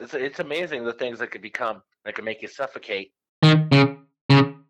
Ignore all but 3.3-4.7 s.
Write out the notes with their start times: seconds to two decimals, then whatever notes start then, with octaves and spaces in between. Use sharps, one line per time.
3.43 D#3
3.72 C#3
4.30 C#3